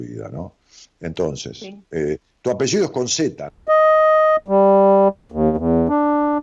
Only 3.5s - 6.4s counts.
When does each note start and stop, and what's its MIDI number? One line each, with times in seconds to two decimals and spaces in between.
3.68 4.36 75
4.48 5.08 55
5.32 5.56 39
5.57 5.88 40
5.89 6.38 62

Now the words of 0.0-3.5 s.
vida, ¿no? Entonces, Sí. eh, tu apellido es con Z,